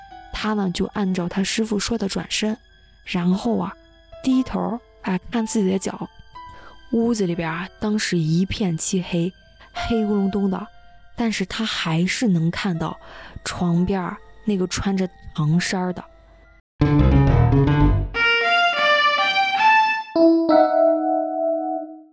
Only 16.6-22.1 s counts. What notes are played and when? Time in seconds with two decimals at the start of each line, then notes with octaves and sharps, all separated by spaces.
16.81 D3
16.99 C2
17.11 C#3
17.27 D#1
17.52 C#3
17.67 D3
17.80 G1
18.14 A#4
18.43 F5
18.75 D5
19.20 G5
19.57 A5
20.16 E4
20.49 D#4 E5 F#5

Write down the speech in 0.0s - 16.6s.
他呢就按照他师傅说的转身，然后啊低头哎看自己的脚，屋子里边啊当时一片漆黑，黑咕隆咚的。但是他还是能看到床边那个穿着长衫的，